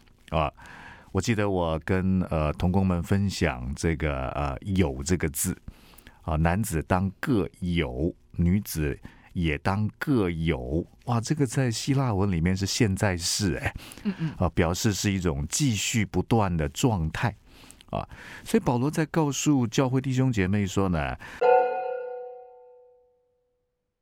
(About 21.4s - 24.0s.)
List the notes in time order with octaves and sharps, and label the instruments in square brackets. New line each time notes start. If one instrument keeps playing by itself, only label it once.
[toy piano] B4 C5 F#5 A5